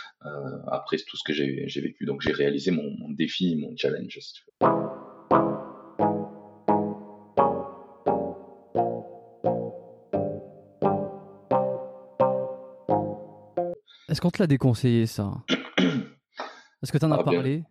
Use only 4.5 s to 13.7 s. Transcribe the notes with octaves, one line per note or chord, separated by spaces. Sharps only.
C#2 C3 E3 G#3 E4
C#2 C3 E3 G#3 E4
G#2 E3 G#3
G#2 E3 G#3
F2 C#3 G3 A#3 C#4
F2 C#3 G3 A#3 C#4
A#1 A#2 F3 A#3
A#1 A#2 F3 A#3
G#1 G2 G3
G#1 G2 G3
C3 G3 C4
C3 G3 C4
G#1 G#2 F3
F3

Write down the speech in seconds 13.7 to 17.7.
Est-ce qu'on te l'a déconseillé ça? Est-ce que tu en as ah,